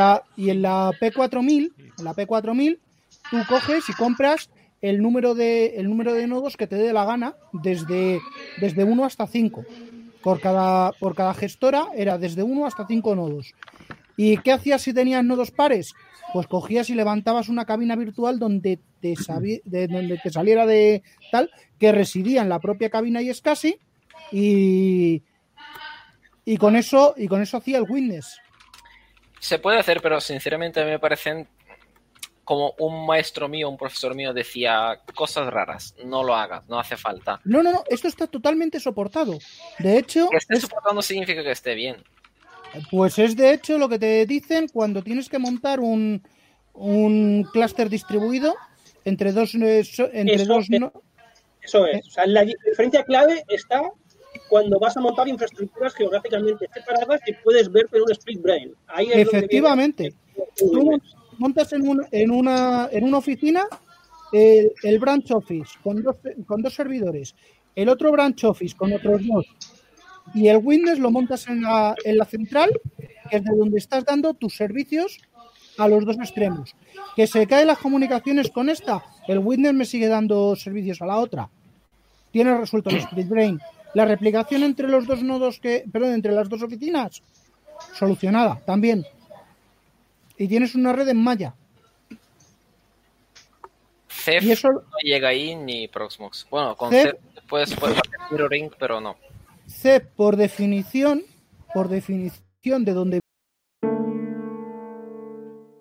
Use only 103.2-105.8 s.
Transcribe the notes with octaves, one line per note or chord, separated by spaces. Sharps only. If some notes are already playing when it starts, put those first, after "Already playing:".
D3 A3 A#3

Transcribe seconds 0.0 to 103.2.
la, y en la P4000, en la P4000, tú coges y compras el número de, el número de nodos que te dé la gana desde, desde 1 hasta 5. Por cada, por cada gestora era desde 1 hasta 5 nodos. ¿Y qué hacías si tenías nodos pares? Pues cogías y levantabas una cabina virtual donde te, de- donde te saliera de tal, que residía en la propia cabina y escasi, y, y con eso, y con eso hacía el witness. Se puede hacer, pero sinceramente a mí me parecen como un maestro mío, un profesor mío decía cosas raras. No lo hagas, no hace falta. No, no, no, esto está totalmente soportado. De hecho, Que esté soportando significa que esté bien. Pues es de hecho lo que te dicen cuando tienes que montar un, un clúster distribuido entre dos, eh, entre Eso dos es. no- Eso es. O sea, la diferencia clave está cuando vas a montar infraestructuras geográficamente separadas que puedes ver por un split brain. Ahí es Efectivamente. Tú mon- montas en, un- en, una, en una oficina el, el branch office con dos, con dos servidores, el otro branch office con otros dos, y el Windows lo montas en la, en la central, que es de donde estás dando tus servicios a los dos extremos. Que se caen las comunicaciones con esta, el Windows me sigue dando servicios a la otra. Tiene resuelto el split brain. La replicación entre los dos nodos que, perdón, entre las dos oficinas, solucionada también. Y tienes una red en malla. CEF Y eso- no llega ahí ni Proxmox. Bueno, con CEF CEF puedes, puedes hacer mirroring, pero no. Por definición, por definición, de donde